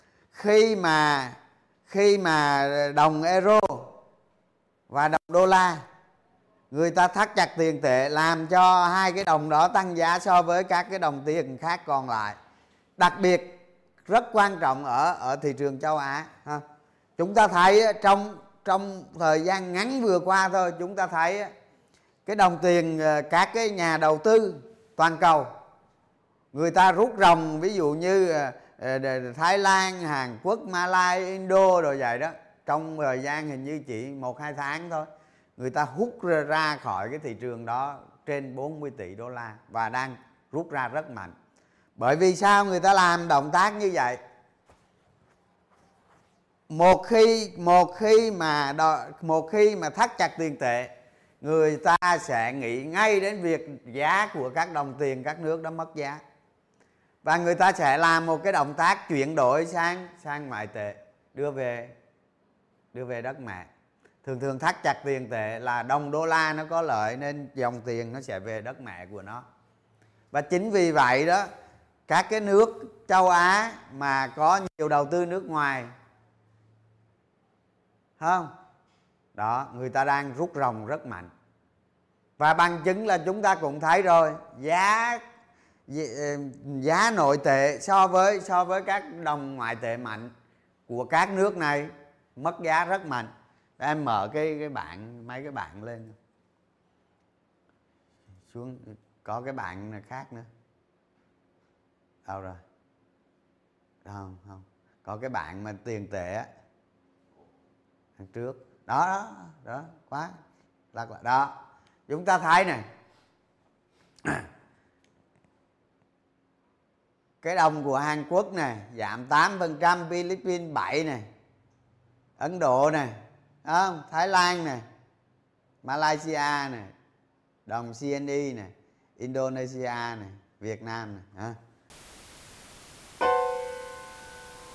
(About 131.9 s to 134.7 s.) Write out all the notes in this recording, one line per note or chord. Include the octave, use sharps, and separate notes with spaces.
B4 C5 F#5 A5 C6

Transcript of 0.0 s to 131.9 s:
Khi mà khi mà đồng euro và đồng đô la, người ta thắt chặt tiền tệ làm cho hai cái đồng đó tăng giá so với các cái đồng tiền khác còn lại đặc biệt, rất quan trọng ở ở thị trường châu Á, ha. chúng ta thấy trong trong thời gian ngắn vừa qua thôi, chúng ta thấy cái đồng tiền ờ, các cái nhà đầu tư toàn cầu, người ta rút ròng, ví dụ như ờ, Ờ, Thái Lan, Hàn Quốc, Malai, Indo rồi vậy đó. Trong thời gian hình như chỉ một hai tháng thôi người ta hút ra khỏi cái thị trường đó trên 40 tỷ đô la và đang rút ra rất mạnh. Bởi vì sao người ta làm động tác như vậy? Một khi một khi mà đo, một khi mà thắt chặt tiền tệ người ta sẽ nghĩ ngay đến việc giá của các đồng tiền các nước đó mất giá và người ta sẽ làm một cái động tác chuyển đổi sang sang ngoại tệ, đưa về đưa về đất mẹ. Thường thường thắt chặt tiền tệ là đồng đô la nó có lợi nên dòng tiền nó sẽ về đất mẹ của nó. Và chính vì vậy đó, các cái nước châu á mà có nhiều đầu tư nước ngoài không? Đó, người ta đang rút rồng rất mạnh. Và bằng chứng là chúng ta cũng thấy rồi, giá Ờ, giá nội tệ so với so với các đồng ngoại tệ mạnh của các nước này mất giá rất mạnh. Em mở cái cái bảng, mấy cái bảng lên. Xuống, có cái bảng khác nữa. Đâu rồi? Không không. Có cái bạn mà tiền tệ á. Đằng trước. Đó đó đó, quá. Lật lại. Đó. Chúng ta thấy này cái đồng của Hàn Quốc này giảm 8% Philippines 7 này Ấn Độ này không? Thái Lan này Malaysia này đồng CNY này Indonesia này Việt Nam này